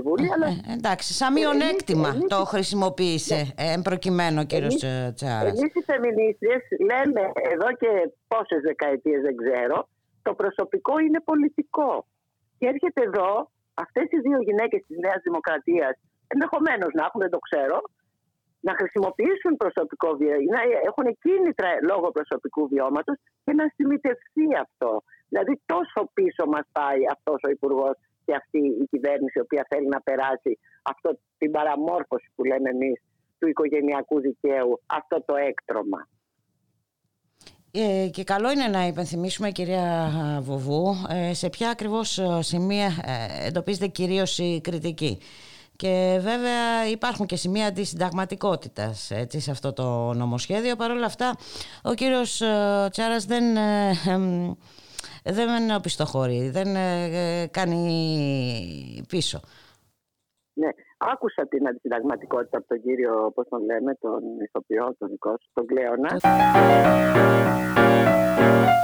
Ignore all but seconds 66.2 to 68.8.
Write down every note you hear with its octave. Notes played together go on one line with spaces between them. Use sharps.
B1 G5
G#5
A#2 G3 A#3 C#4 G5
F5
B1 D#5
A#2 G3 A#3 C#4
B1
A#2 G3 A#3 C#4
B1 E5
A#2 G3 A#3 C#4
F#5
F5